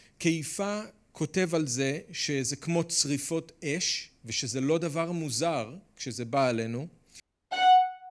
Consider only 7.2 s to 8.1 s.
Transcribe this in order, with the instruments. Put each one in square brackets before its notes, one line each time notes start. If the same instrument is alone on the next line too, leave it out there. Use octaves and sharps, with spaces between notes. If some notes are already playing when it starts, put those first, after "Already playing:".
[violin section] F#5